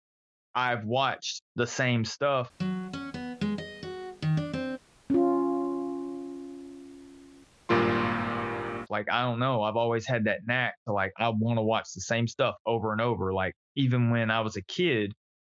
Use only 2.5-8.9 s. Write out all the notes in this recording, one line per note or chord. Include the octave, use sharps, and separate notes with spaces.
F#3
C#4
B3
G#3
D#5
F#4
D#3
D4
C4
C#4 F4
G#1 G2 A#2 A#3 F4 C6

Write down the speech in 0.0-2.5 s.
I've watched the same stuff.